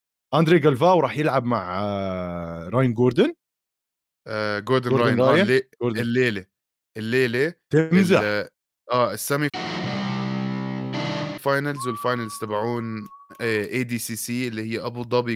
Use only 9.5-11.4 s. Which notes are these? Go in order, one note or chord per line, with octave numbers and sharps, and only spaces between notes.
E3 F#3 A3 D#4 F4 F#4
C3 G3
D#3 D4 E4